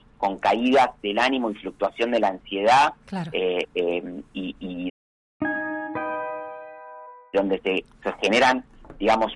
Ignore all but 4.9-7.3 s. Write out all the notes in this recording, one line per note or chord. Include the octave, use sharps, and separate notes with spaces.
D#4 G#5
B4 D#5 G5